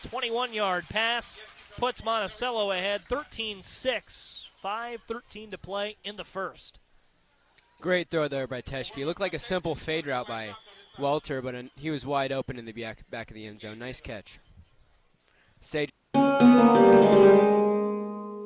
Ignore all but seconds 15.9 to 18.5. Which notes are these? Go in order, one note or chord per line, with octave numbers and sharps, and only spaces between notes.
C#4
B3
A#3
G3
A3
G#3
G3
G#3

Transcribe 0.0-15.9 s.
21 yard pass puts Monticello ahead 13 6. 5 13 to play in the first. Great throw there by Teschke. Looked like a simple fade route by Welter, but he was wide open in the back, back of the end zone. Nice catch. Sage